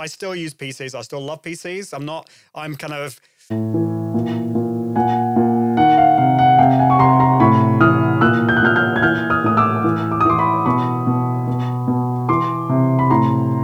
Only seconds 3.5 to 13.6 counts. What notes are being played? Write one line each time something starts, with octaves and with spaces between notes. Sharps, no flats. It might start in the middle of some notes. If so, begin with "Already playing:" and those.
Already playing: A2
E3
A#2
A#2
A#2 F#5 G#5
A#2
D#3 F#5
F5
C3 F5
F#5
C3 F5 G5
F#5 G#5
C#6
C3 A#5 C6
A#5 C6
A2 B5 C#6
E3 D#6 F6
A#2 E6 F#6
G6
F#6
A#2 F6 G6
F6 G6
G#6
E3 F6 G6
D#6 F6
A2 D#6
D6 E6
E3
D6
D#6
E3 C6 D6
B5 C#6
B2 B5 C#6
B2
B2
B2
E3 C6 D6
C3
B5
A2 A#5 C6